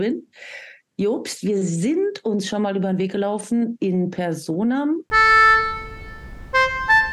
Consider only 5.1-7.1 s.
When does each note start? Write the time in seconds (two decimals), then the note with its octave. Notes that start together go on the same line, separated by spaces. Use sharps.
5.13 A4
6.54 C5
6.89 A5